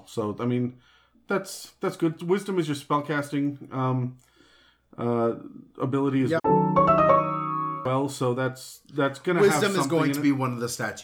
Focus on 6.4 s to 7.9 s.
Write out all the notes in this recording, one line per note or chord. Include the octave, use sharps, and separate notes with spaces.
D#3 F#3 C#4 A4 A5
C#5 C#6
E5 E6
D#5 D#6
C#5 C#6